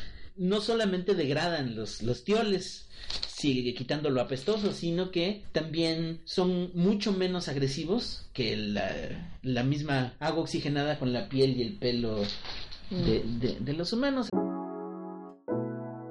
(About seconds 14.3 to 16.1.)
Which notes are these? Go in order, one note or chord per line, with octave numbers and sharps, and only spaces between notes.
F#3 C#4 E4 G#4
B2 A3 E4 B4